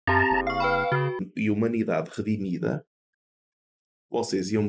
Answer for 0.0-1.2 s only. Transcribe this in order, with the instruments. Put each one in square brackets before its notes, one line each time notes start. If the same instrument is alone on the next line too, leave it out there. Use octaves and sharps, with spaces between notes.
[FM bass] F#2 [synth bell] C4 G4 [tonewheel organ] A5 A#5
[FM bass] F#1
[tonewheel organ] F5 [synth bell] C#6 C7
[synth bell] B4 G5 B5
[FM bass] C#3 [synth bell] F#4